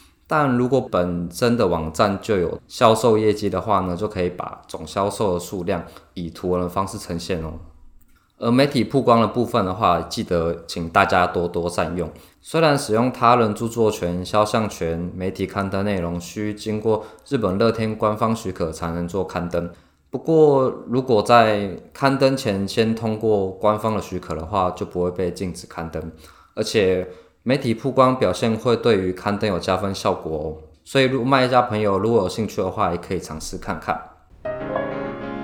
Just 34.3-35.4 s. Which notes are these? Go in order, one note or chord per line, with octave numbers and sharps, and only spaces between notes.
C3 D#5
D#3 G#3 C#4
C5
C3 C#5
D#3 G#3 C#4
A#2
G#3 C#4 F4